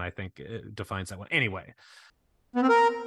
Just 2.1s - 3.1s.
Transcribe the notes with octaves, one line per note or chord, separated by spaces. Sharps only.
B3
C4
A#4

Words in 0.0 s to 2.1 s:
I think uh, defines that one. Anyway,